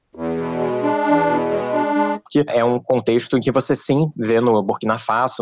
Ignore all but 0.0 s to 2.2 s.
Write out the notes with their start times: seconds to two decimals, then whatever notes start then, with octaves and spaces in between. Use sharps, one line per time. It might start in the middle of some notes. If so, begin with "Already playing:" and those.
0.15 E2
0.37 B2
0.60 G#3
0.83 D4
1.06 E2
1.28 B2
1.51 G#3
1.73 D4
1.95 G#3